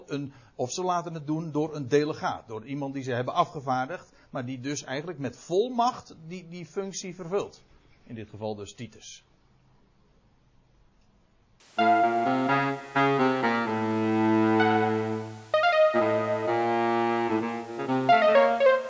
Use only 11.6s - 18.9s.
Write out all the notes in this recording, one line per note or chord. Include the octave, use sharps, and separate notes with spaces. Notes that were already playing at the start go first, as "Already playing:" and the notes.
A2 F5
A#2
C3
C#3
C#3
C3
A#2
A2
F#5
D#5
F5
D#5
A#2
A2
A#2
A2
A#2
A#2
C#3
C3
A3 F5
D#5
A3
A#3 C#5
C#5
C5